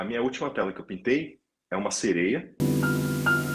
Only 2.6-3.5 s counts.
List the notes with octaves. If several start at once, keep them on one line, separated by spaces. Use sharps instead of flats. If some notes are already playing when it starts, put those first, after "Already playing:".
Already playing: F2 D3 G3 B3 E4
F6
F6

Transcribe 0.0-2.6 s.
A minha última tela que eu pintei é uma sereia.